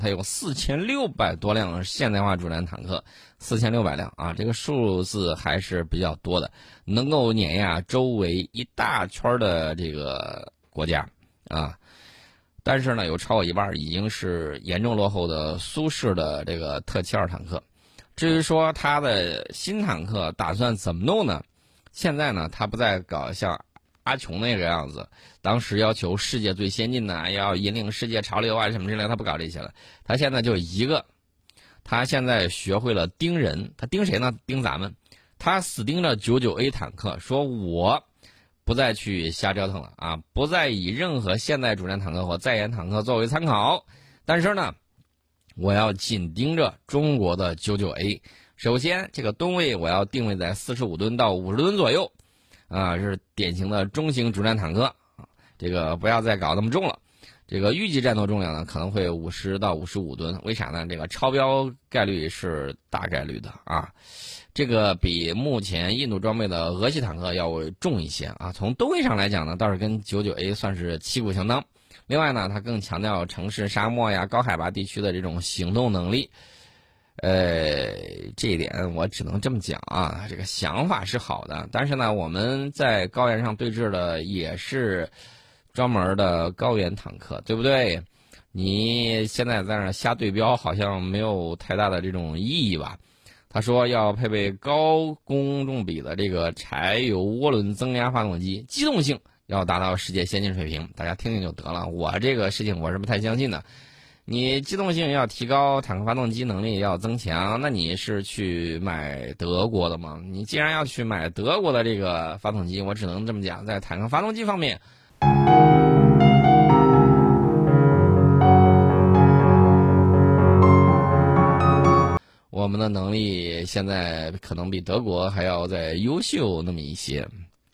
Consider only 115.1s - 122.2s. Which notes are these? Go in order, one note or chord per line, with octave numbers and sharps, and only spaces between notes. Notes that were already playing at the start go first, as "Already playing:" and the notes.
C#2 G#5
D#3 F#5
C3
C#2
C#2 F5
D#3 F#5
C3 A#5
C#2 G#5
C#2
D#3
C#3
F#2
C#3
F#2 F#5
C#3
F#2
C#3 G#5
F#2
C#3
F#2
C#3
F#2
C#3 C6
F2
C#3
F2 C#6
C#3 D#6
F2 C#6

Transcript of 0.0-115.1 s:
他有四千六百多辆现代化主战坦克，四千六百辆啊，这个数字还是比较多的，能够碾压周围一大圈的这个国家啊。但是呢，有超过一半已经是严重落后的苏式的这个特七二坦克。至于说他的新坦克打算怎么弄呢？现在呢，他不再搞像阿琼那个样子，当时要求世界最先进的，要引领世界潮流啊什么之类，他不搞这些了。他现在就一个，他现在学会了盯人，他盯谁呢？盯咱们，他死盯着九九 A 坦克，说我 不再去瞎折腾了啊，不再以任何现代主战坦克或在研坦克作为参考，但是呢。我要紧盯着中国的九九 A，首先这个吨位我要定位在四十五吨到五十吨左右，啊，是典型的中型主战坦克啊，这个不要再搞那么重了，这个预计战斗重量呢可能会五十到五十五吨，为啥呢？这个超标概率是大概率的啊，这个比目前印度装备的俄系坦克要重一些啊，从吨位上来讲呢，倒是跟九九 A 算是旗鼓相当。另外呢，它更强调城市、沙漠呀、高海拔地区的这种行动能力。呃，这一点我只能这么讲啊，这个想法是好的。但是呢，我们在高原上对峙的也是专门的高原坦克，对不对？你现在在那瞎对标，好像没有太大的这种意义吧？他说要配备高公重比的这个柴油涡轮增压发动机，机动性。要达到世界先进水平，大家听听就得了。我这个事情我是不太相信的。你机动性要提高，坦克发动机能力要增强，那你是去买德国的吗？你既然要去买德国的这个发动机，我只能这么讲，在坦克发动机方面，